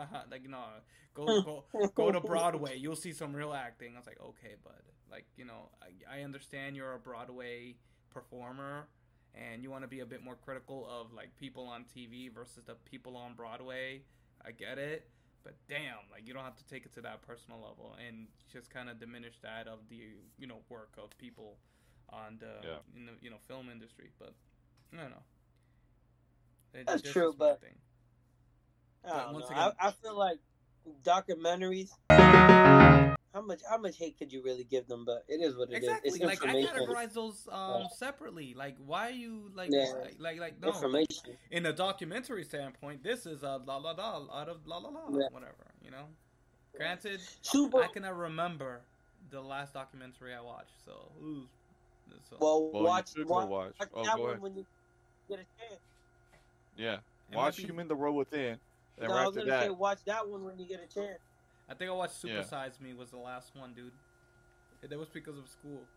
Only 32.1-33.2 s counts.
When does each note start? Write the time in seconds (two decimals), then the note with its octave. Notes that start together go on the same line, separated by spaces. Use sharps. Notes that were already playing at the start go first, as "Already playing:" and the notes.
Already playing: D#2 D#5
32.18 F#3
32.33 F#3
32.49 F#3
32.65 C#3
32.80 D#2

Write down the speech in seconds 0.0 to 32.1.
like, you know, go go go to Broadway. You'll see some real acting. I was like, okay, bud. Like, you know, I, I understand you're a Broadway performer. And you want to be a bit more critical of like people on TV versus the people on Broadway. I get it but damn like you don't have to take it to that personal level and just kind of diminish that of the you know work of people on the Yeah. in the you know film industry but i don't know It- That's true, is but- thing. I, don't once know. again- I, I feel like documentaries.